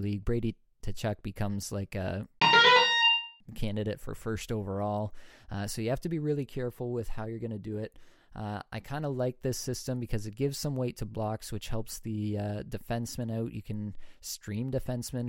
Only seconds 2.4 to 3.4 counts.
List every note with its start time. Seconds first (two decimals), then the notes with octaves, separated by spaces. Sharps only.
2.42 A#5
2.54 A#4
2.65 B4
2.76 A#5